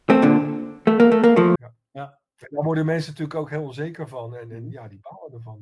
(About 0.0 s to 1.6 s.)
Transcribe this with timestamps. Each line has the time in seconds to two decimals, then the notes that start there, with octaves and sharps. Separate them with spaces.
0.10 A3 C4
0.22 A#2 D3
0.87 A3
1.00 A#3
1.12 A3
1.24 A#3
1.36 F3 A3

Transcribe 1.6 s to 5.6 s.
Ja. ja. En daar worden mensen natuurlijk ook heel onzeker van. En, en ja, die balen ervan.